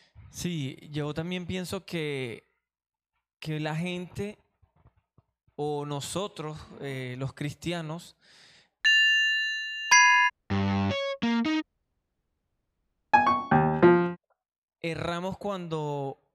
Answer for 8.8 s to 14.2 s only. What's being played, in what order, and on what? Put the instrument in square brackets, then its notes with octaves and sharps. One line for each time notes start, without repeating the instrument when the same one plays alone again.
[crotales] A6 F7
[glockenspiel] B5 G#6 C7 [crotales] D#7
[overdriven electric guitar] G2
C#5
A#3
D#4
[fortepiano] G#5
C#6
D#2
F3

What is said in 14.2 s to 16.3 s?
erramos cuando,